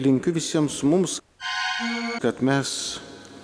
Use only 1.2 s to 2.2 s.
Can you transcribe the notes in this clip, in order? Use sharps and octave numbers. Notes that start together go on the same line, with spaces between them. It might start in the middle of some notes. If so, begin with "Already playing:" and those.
F#5 G#5 A#5 C6 F#6 G6
A#3 C#7